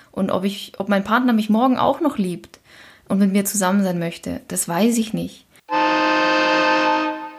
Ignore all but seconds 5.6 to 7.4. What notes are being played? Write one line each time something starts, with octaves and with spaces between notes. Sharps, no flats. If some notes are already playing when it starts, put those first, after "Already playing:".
D#4 C5 A5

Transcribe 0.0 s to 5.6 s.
Und ob ich, ob mein Partner mich morgen auch noch liebt und mit mir zusammen sein möchte, das weiß ich nicht.